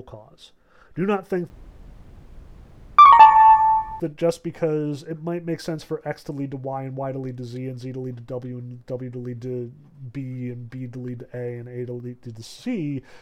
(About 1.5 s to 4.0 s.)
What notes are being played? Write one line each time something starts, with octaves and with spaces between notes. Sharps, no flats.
D6
C#6
A#5
A5